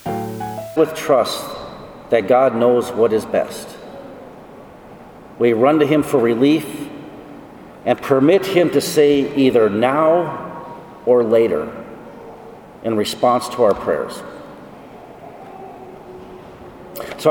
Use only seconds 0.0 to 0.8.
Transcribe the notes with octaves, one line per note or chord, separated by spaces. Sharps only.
A2 F#3 A3 F5 G5
F#5 G#5
E5